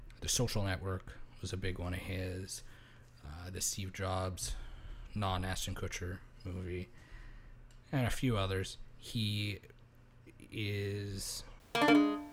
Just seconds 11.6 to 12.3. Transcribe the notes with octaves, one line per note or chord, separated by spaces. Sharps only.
A#3
D4
A#3
G#3